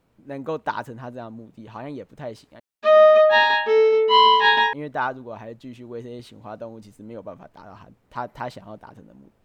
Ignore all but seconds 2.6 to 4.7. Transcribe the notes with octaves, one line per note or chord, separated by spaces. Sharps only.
D#5
G#5 A#5
A4
B5 C6
G#5 A#5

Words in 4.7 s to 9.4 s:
因为大家如果还继续喂这些驯化动物，其实没有办法达到他他他想要达成的目的。